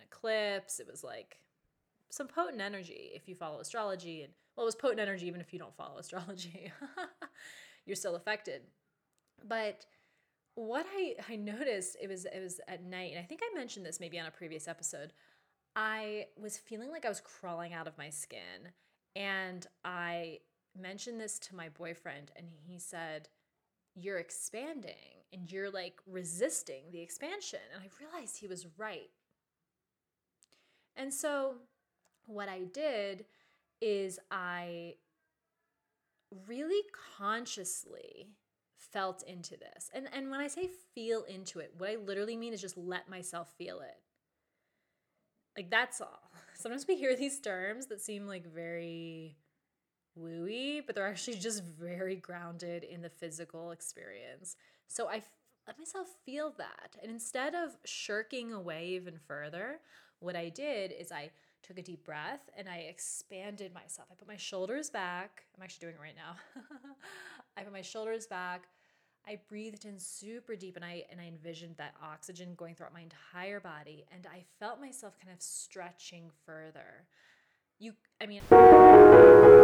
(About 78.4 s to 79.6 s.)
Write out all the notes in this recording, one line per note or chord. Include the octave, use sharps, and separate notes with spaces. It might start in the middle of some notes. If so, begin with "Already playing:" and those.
F#4 A#4
D#4 F#4
F4 G#4
G#4 B4
G#4 B4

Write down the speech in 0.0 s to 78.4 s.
eclipse, it was like some potent energy if you follow astrology. And well, it was potent energy even if you don't follow astrology. You're still affected. But what I, I noticed it was it was at night, and I think I mentioned this maybe on a previous episode. I was feeling like I was crawling out of my skin. And I mentioned this to my boyfriend, and he said, You're expanding and you're like resisting the expansion. And I realized he was right. And so, what I did is I really consciously felt into this. And and when I say feel into it, what I literally mean is just let myself feel it. Like that's all. Sometimes we hear these terms that seem like very wooey, but they're actually just very grounded in the physical experience. So I let myself feel that. And instead of shirking away even further, what I did is I took a deep breath and I expanded myself. I put my shoulders back. I'm actually doing it right now. I put my shoulders back. I breathed in super deep and I and I envisioned that oxygen going throughout my entire body and I felt myself kind of stretching further. You I mean